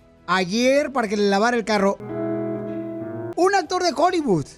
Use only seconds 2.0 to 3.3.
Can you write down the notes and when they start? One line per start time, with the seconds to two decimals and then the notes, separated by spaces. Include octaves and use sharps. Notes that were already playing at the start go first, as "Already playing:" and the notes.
Already playing: B2 G#3
2.09 E4
2.55 E4
3.01 A#2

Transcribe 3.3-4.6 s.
Un actor de Hollywood.